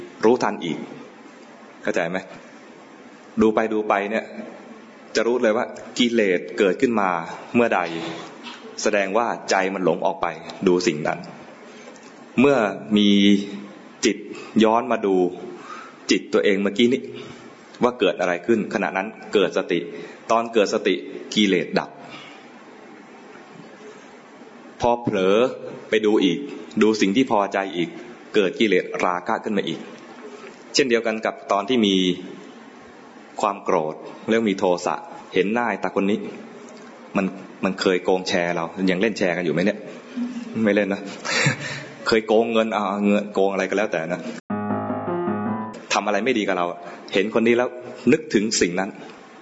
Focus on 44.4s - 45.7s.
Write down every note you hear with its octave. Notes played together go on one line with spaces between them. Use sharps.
G#2
G#1
G#1
F3
G#2
A2